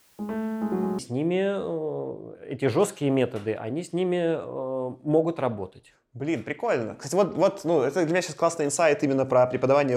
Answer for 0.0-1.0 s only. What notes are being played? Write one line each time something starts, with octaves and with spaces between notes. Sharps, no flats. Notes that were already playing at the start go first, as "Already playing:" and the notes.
G#3
A3
G#3
F#3
G#3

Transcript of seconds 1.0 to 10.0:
с ними э, эти жесткие методы, они с ними э, могут работать. Блин, прикольно. Кстати, вот, вот ну, это для меня сейчас классный инсайт именно про преподавание